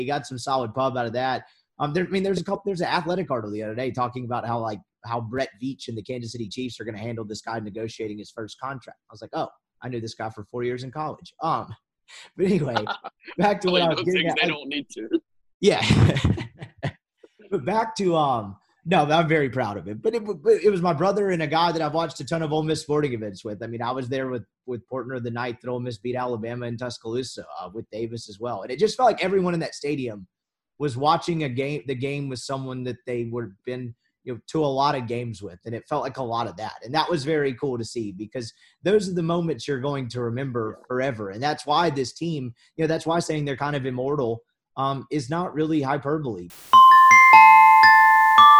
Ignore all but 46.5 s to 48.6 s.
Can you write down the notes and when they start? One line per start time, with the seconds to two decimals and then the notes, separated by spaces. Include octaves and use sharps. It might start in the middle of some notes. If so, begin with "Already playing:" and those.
46.73 C6
46.91 A6
47.11 C7
47.33 A5
47.83 A6
48.38 D6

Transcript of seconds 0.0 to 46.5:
He got some solid pub out of that. Um, there, I mean, there's a couple. There's an athletic article the other day talking about how like how Brett Veach and the Kansas City Chiefs are going to handle this guy negotiating his first contract. I was like, oh, I knew this guy for four years in college. Um, but anyway, back to what I was getting at. they don't need to. yeah. but back to um no, I'm very proud of it. But it, it was my brother and a guy that I've watched a ton of Ole Miss sporting events with. I mean, I was there with with Portner the night that Ole Miss beat Alabama in Tuscaloosa uh, with Davis as well, and it just felt like everyone in that stadium was watching a game, the game with someone that they would have been you know to a lot of games with, and it felt like a lot of that, and that was very cool to see because those are the moments you're going to remember forever, and that's why this team, you know, that's why saying they're kind of immortal um, is not really hyperbole.